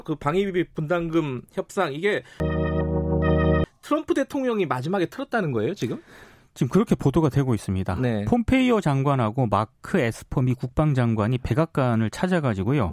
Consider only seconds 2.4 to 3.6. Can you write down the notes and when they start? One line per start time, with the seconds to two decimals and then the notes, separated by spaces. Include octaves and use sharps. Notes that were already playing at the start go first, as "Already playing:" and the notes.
Already playing: D#2 D#3 F#3 D#5
3.22 D#5